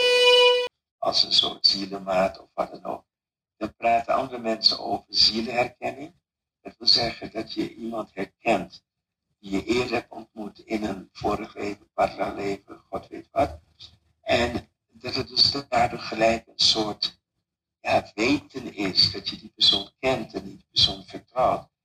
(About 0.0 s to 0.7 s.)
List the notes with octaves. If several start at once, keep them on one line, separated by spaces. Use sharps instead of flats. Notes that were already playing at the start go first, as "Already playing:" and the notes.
Already playing: B4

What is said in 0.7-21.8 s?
als een soort zielenmaat of wat dan ook. Dan praten andere mensen over zielenherkenning. Dat wil zeggen dat je iemand herkent die je eerder hebt ontmoet in een vorig leven, parallel leven, god weet wat. En dat het dus daardoor gelijk een soort ja, weten is dat je die persoon kent en die persoon vertrouwt.